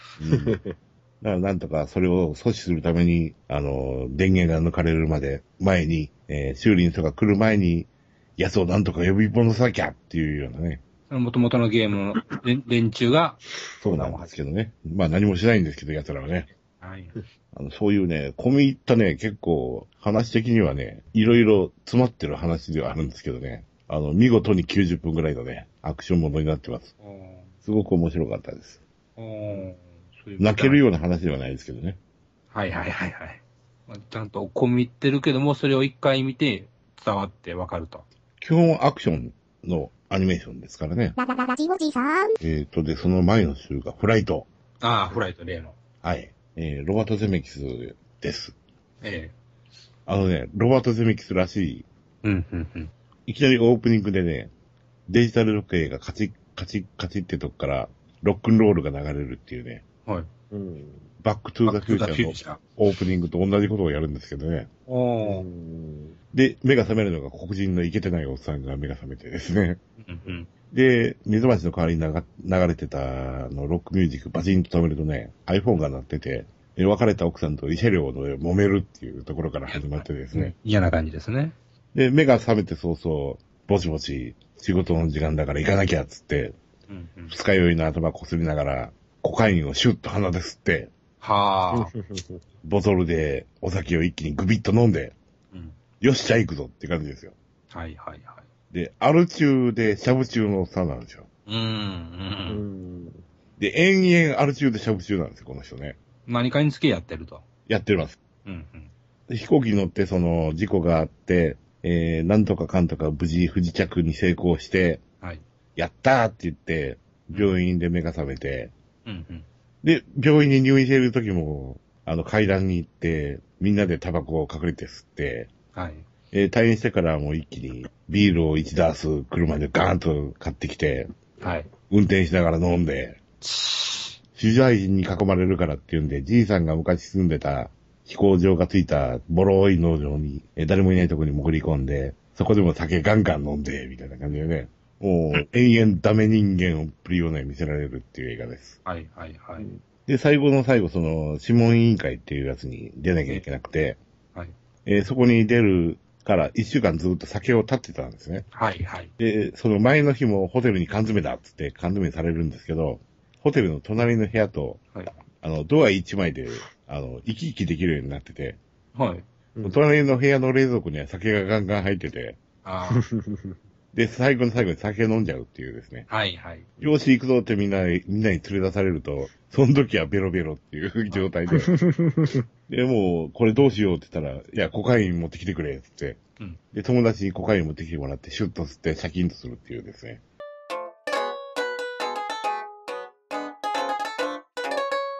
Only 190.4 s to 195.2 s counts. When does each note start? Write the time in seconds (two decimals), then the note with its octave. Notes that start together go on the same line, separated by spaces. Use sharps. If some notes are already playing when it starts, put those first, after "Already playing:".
Already playing: D5
190.70 F3 A3
191.07 D5
191.13 B2 G#3 B3 C#5
191.56 B2 F#3 B4
191.79 B4
192.00 B2 G#3 B3 A4
192.16 G#4
192.30 A4
192.44 B2 A3 G#4
192.88 B2 F#3 B3
193.31 D3 G#3 B3
193.64 G#4
193.74 C#3 F3 B3 A4
193.89 G#4
193.99 G#4
194.05 A4
194.18 D3 F3 A3 B4
194.57 B4
194.64 C#3 F#3
194.71 D5
194.77 C#5
194.92 C#5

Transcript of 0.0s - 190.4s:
うん、だからなんとかそれを阻止するために、あの、電源が抜かれるまで前に、えー修理の人が来る前に、奴をなんとか呼び戻さなきゃっていうようなね。元々のゲームの連連中が、そうなんですけどね。まあ何もしないんですけど、奴らはね。はい。あの、そういうね、込み入ったね、結構、話的にはね、いろいろ詰まってる話ではあるんですけどね。あの、見事に90分ぐらいのね、アクションものになってます。すごく面白かったです。泣けるよ。ような話ではないですけどね。はいはいはいはい。まあちゃんと込み入ってるけども、それを一回見て伝わってわかると。基本はアクションのアニメーションですからね。ララララジオジさん。えーと、で、その前の週がフライト。ああ、フライト例の。はい。えー、ロバート・ゼメキスです。ええ。あのね、ロバート・ゼメキスらしい、うん、うん、うん。いきなりオープニングでね、デジタル時計がカチッカチッカチッってとこから、ロックンロールが流れるっていうね、はい。うん。バックトゥーザフューチャーのャー。オープニングと同じことをやるんですけどね。おー。うんで、目が覚めるのが黒人のイケてないおっさんが目が覚めてですね。うん、うん。で、目覚ましの代わりに流流れてたあのロックミュージックバチンと止めるとね、iPhone が鳴ってて、で別れた奥さんと慰謝料で揉めるっていうところから始まってですね。嫌な感じですね。で、目が覚めて早々、ぼちぼち仕事の時間だから行かなきゃっつって、うん、うん。二日酔いの頭こすりながら、コカインをシュッと鼻で吸って、はあ。ボトルでお酒を一気にグビッと飲んで、うん。よっしゃ行くぞって感じですよ。はいはいはい。で、アル中でシャブ中の差なんですよ。うん、う。うんん。で、延々アル中でシャブ中なんですよ、この人ね。何かにつけやってると。やってます。うん、うん。で飛行機に乗ってその事故があって、えー、なんとかかんとか無事不時着に成功して、はい。やったーって言って、病院で目が覚めて、うん、うん。で、病院に入院している時も、あの階段に行って、みんなでタバコを隠れて吸って、はい。えー退院してからもう一気にビールを1ダース車でガーンと買ってきて、はい。運転しながら飲んで、シ取材陣に囲まれるからっていうんで、じいさんが昔住んでた飛行場がついたボロい農場に、え誰もいないとこに潜り込んで、そこでも酒ガンガン飲んで、みたいな感じでね、もう、永遠ダメ人間をプリをね、見せられるっていう映画です。はいはいはい。で、最後の最後、その、諮問委員会っていうやつに出なきゃいけなくて、はい。えーそこに出るから一週間ずっと酒を立ってたんですね。はいはい。で、その前の日もホテルに缶詰だっつって缶詰されるんですけど、ホテルの隣の部屋と、はい。あの、ドア一枚で、あの、生き生きできるようになってて、はい。うん隣の部屋の冷蔵庫には酒がガンガン入ってて、あーで、最後の最後に酒飲んじゃうっていうですね。はいはい。よし行くぞってみんな、みんなに連れ出されると、その時はベロベロっていう 状態で。で、もう、これどうしようって言ったら、いや、コカイン持ってきてくれって言って、うんで、友達にコカイン持ってきてもらって、シュッと吸ってシャキンとするっていうですね。